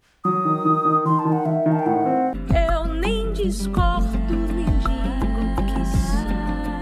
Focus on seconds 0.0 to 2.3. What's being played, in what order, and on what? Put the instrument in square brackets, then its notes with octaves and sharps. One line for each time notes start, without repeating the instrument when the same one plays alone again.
[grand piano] F#3 [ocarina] D#6
[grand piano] D#3
D#3
D#3
[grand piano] D#3 [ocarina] C6
[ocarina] A5
[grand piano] D#3
[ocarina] F#5
[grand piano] D#3 [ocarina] E5
[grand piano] D#3
[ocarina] A5
G5
[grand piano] A2 [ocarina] F#5
[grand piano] C4